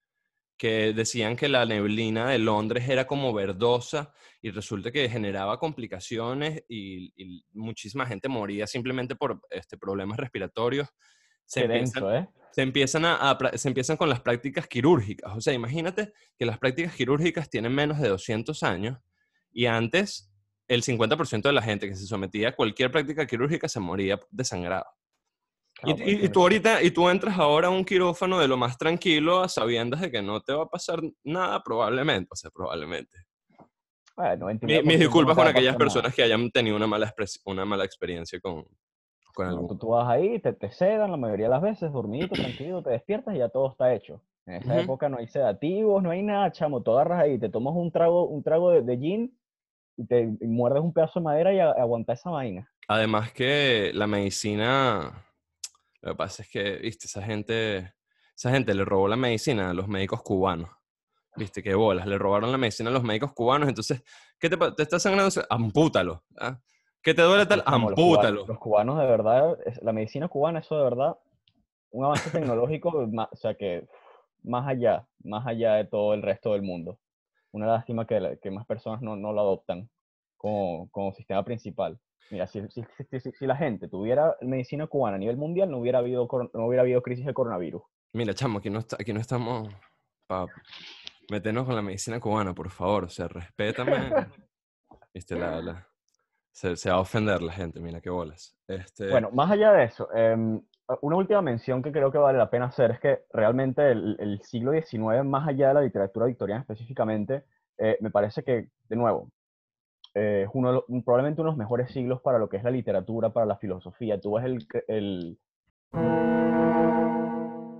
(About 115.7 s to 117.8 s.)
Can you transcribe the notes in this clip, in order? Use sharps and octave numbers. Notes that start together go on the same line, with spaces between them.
E3 A#3